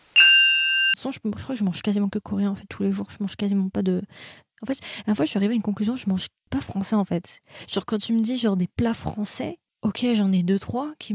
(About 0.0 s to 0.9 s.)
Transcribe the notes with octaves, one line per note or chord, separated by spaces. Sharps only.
G6 E7 F7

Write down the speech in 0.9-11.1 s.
Sans, je, crois que je mange quasiment que coréen en fait tous les jours. Je mange quasiment pas de. En fait, la fois, je suis arrivée à une conclusion, je mange pas français en fait. Genre quand tu me dis genre des plats français, ok, j'en ai deux trois qui